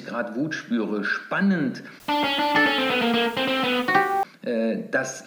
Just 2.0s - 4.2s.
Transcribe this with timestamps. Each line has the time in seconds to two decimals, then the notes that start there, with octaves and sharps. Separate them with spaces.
2.09 D4
2.24 C#4
2.39 D4
2.55 D4 A4
2.66 C#4
2.78 C4
2.90 B3
3.02 A#3
3.14 A#3
3.37 C4
3.48 C4
3.64 B3
3.88 F#4
3.95 G4